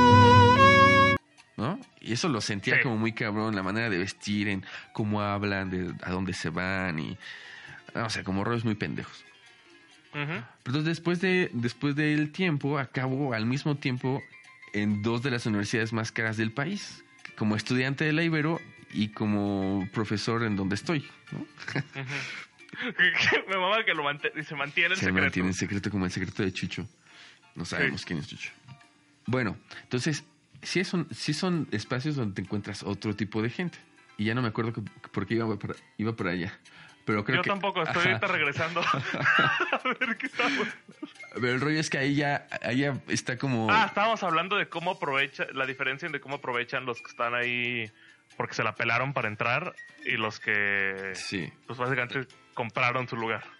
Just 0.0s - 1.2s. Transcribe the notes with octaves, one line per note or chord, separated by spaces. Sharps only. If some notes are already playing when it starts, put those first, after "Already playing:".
Already playing: E2 B2 B4
G#2
G#2
F#3 C#5
C#4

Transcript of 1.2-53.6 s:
¿no? Y eso lo sentía Sí. como muy cabrón, la manera de vestir, en cómo hablan, de a dónde se van y, no, o sea, como rollos muy pendejos. Ujú. Pero entonces después de después del tiempo acabo al mismo tiempo en dos de las universidades más caras del país, como estudiante de la Ibero y como profesor en donde estoy, ¿no? Me mama que lo mante- se mantiene en Se secreto. mantiene en secreto como el secreto de Chucho. No sabemos Sí. quién es Chucho. Bueno, entonces, sí son, sí son espacios donde te encuentras otro tipo de gente. Y ya no me acuerdo por qué iba para, iba para allá. Pero creo Yo que, tampoco, estoy Ajá. ahorita regresando a ver qué estamos. Pero el rollo es que ahí ya, ahí ya está como... Ah, estábamos hablando de cómo aprovecha, la diferencia de cómo aprovechan los que están ahí porque se la pelaron para entrar y los que, Sí. pues básicamente compraron su lugar.